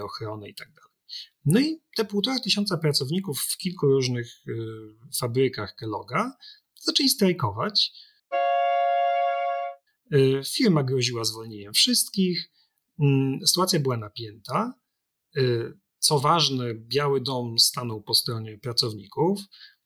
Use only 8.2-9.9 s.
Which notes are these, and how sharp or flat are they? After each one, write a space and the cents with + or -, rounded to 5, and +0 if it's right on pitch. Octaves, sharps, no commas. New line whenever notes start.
C#5 +5 F5 +0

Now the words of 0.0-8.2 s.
ochrony i tak dalej. No i te półtora tysiąca pracowników w kilku różnych y, fabrykach Kelloga zaczęli strajkować.